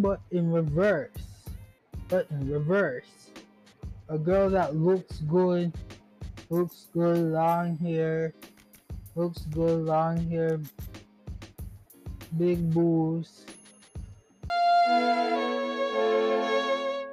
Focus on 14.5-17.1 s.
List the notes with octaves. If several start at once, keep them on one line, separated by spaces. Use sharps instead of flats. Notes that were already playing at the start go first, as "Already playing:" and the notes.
Already playing: F5
B3 E4 A4
C#5
A3 C4 F4 A4
C#5